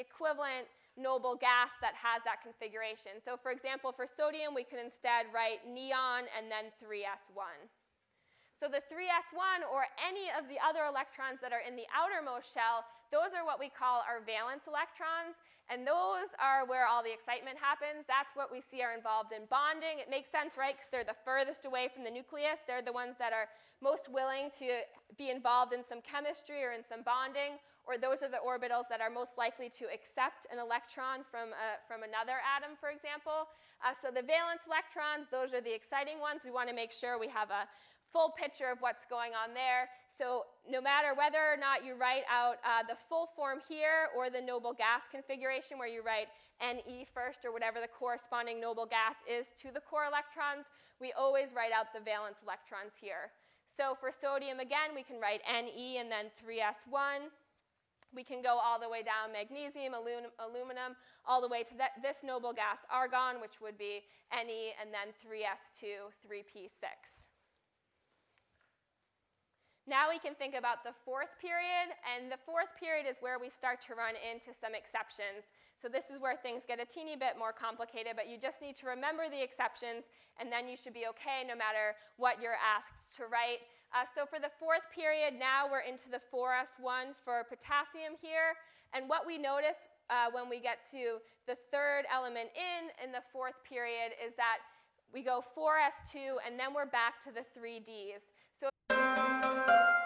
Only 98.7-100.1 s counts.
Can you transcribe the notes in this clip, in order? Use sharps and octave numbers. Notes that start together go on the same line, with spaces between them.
C4
C4
C4
F5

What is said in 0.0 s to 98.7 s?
equivalent noble gas that has that configuration. So for example, for sodium, we could instead write neon and then 3s1. So the 3s1 or any of the other electrons that are in the outermost shell, those are what we call our valence electrons, and those are where all the excitement happens. That's what we see are involved in bonding. It makes sense, right, because they're the furthest away from the nucleus. They're the ones that are most willing to be involved in some chemistry or in some bonding, or those are the orbitals that are most likely to accept an electron from, a, from another atom, for example. Uh, so the valence electrons, those are the exciting ones. We want to make sure we have a full picture of what's going on there. So no matter whether or not you write out uh, the full form here or the noble gas configuration where you write Ne first or whatever the corresponding noble gas is to the core electrons, we always write out the valence electrons here. So for sodium, again, we can write Ne and then 3s1. We can go all the way down magnesium, aluminum, all the way to that, this noble gas argon, which would be Ne and then 3s2, 3p6. Now we can think about the fourth period, and the fourth period is where we start to run into some exceptions. So this is where things get a teeny bit more complicated, but you just need to remember the exceptions, and then you should be okay no matter what you're asked to write. Uh, so for the fourth period, now we're into the 4s1 for potassium here, and what we notice uh, when we get to the third element in, in the fourth period, is that we go 4s2, and then we're back to the 3ds. So